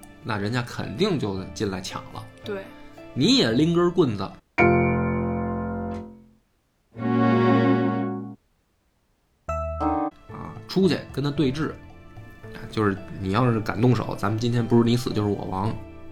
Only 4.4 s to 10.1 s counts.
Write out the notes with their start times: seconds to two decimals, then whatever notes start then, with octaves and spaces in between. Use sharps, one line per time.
4.58 F1 F4 F5 C#7 D7
6.95 A#2 G#3 A#3 C#4 F#4
9.48 D#2 E5 E6
9.80 D3 D#3 D#4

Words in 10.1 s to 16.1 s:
啊，出去跟他对峙，啊就是你要是敢动手，咱们今天不是你死就是我亡。